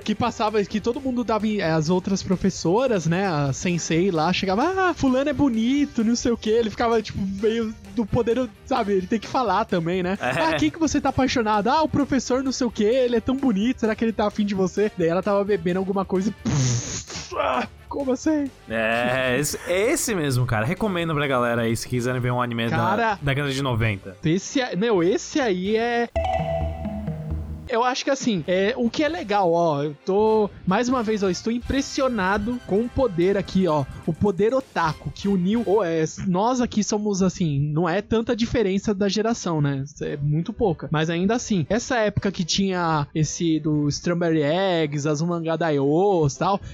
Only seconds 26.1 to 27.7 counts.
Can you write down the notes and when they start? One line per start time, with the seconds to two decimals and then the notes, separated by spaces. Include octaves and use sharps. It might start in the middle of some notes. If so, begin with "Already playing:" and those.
26.16 D#2 E5
26.24 F#5
26.33 E5
26.39 D#3
26.61 D#2
26.85 G#3
27.07 D#3
27.31 D#2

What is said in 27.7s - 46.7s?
Eu acho que assim, é o que é legal, ó. Eu tô. Mais uma vez, ó, estou impressionado com o poder aqui, ó. O poder otaku que uniu. Oh, é, nós aqui somos assim, não é tanta diferença da geração, né? É muito pouca. Mas ainda assim, essa época que tinha esse do Strawberry Eggs, as Umangadaiyos e tal,